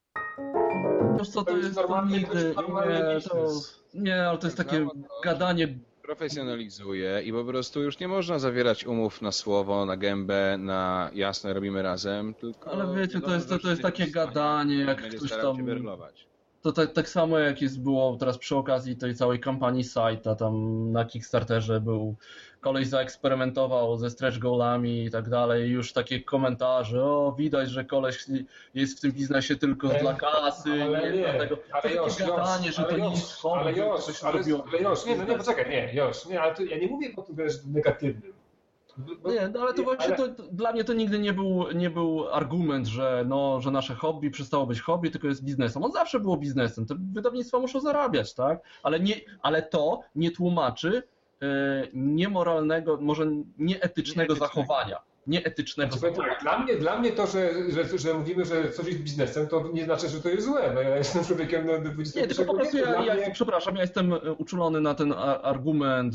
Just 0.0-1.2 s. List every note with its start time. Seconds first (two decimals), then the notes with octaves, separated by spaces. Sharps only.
0.16 D#6 A#6
0.38 C#4
0.54 F4 G#4 A4 E5 G#5 A#5
0.70 F#1 A#5 D7
0.83 D#4 F#4 G#4 B4 C#5 D5
1.00 A#2 C#3 G#3 A3 C4 A#4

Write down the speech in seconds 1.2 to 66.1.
wiesz co, to jest to normalny, to nigdy, jest normalny nie, to, nie, ale to jest Tak takie samo to- gadanie, Profesjonalizuje i po prostu już nie można zawierać umów na słowo, na gębę, na jasne robimy razem, tylko... Ale wiecie, to jest- to- to jest takie gadanie, jak ktoś tam-. To tak, tak samo jak jest było teraz przy okazji tej całej kampanii Sajta, tam na Kickstarterze był koleś zaeksperymentował ze stretch goalami i tak dalej, już takie komentarze, o widać, że koleś jest w tym biznesie tylko dla kasy, ale nie, nie, dlatego, ale to już, gadanie, już, że to ale nie już, hobby, ale ale, robiło. ale już, nie, no nie, poczekaj, nie, już, nie, ale to, ja nie mówię o tym, wiesz, negatywnym. Bo- Nie, no ale to właśnie to, to, dla mnie to nigdy nie był, nie był argument, że, no, że nasze hobby przestało być hobby, tylko jest biznesem. On zawsze było biznesem. Te wydawnictwa muszą zarabiać, tak? Ale, nie, ale to nie tłumaczy e, niemoralnego, może nieetycznego Nieetycznego. zachowania. Nieetycznego Znaczy, tak, dla mnie, dla mnie to, że, że, że mówimy, że coś jest biznesem, to nie znaczy, że to jest złe. No ja jestem człowiekiem no, Nie, tylko po prostu ja, ja mnie- przepraszam, ja jestem e, uczulony na ten argument,